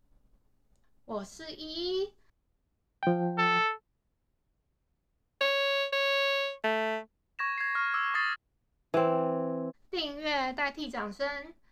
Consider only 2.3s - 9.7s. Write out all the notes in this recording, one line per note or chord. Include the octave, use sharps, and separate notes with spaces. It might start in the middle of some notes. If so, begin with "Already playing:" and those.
F3 G5
A4
C#5
C#5
A3
C#6 G#6 A#6 E7
G#6 C7
C#6 F6 C7
D6 E6
C#6 D#6 A6 C7
E3 C4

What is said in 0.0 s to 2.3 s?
我是依依，